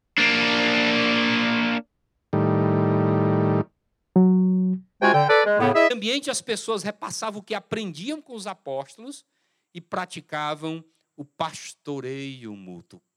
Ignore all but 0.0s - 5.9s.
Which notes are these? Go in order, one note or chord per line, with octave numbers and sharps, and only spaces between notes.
A#3 D4
A2 D#3 G3
F#3
C3 G#3 F4 F#4 G5 G#5
D3 G5
A4 B4 D5
G#3
A2 C#3 B3
E4 G#4 D#5 E5